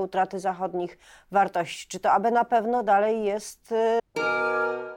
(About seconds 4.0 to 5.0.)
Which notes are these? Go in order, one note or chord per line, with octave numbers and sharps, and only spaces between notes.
B2 A#4 G#5 D6 F6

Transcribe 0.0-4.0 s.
utraty zachodnich wartości? Czy to aby na pewno dalej jest